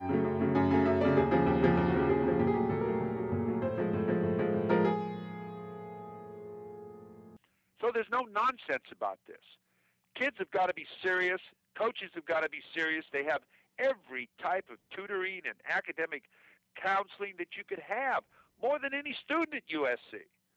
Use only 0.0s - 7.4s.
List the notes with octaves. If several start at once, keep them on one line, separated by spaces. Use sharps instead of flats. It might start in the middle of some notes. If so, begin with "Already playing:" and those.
Already playing: F#2 G5
C#3 F#3 A3
F#2
C#3 F#3 A3
F#2 G#5
C#3 F#3 A3 G#5
F#2 E5
C#3 F#3 A3 D5
D#2 G#4
C#3 F3 G#4
D#2 G4
C#3 F3 G#4
D#2
F#4
C#3 F3 G4
D#2 G#4
C#3 F3
A#2 G4
G#4
F#3 A3 G4
A#2 A4
A#4
F#3 A3
A#2
F#3 A3
A#2
F#3 A3
A2 C5
F3 G#3
A2
F3 G#3
A2
F3 G#3
A2
F3 G#3 A#4
G#4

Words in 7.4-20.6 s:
So there's no nonsense about this. Kids have got to be serious. Coaches have got to be serious. They have every type of tutoring and academic counseling that you could have, more than any student at USC.